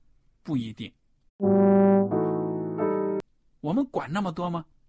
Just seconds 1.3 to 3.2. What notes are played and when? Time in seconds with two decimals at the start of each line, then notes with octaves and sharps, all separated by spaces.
1.42 A2 F#3 G3 B3 F#4
2.11 E3 A3 D#4 F#4 A4
2.78 G3 D#4 A4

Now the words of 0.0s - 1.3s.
不一定。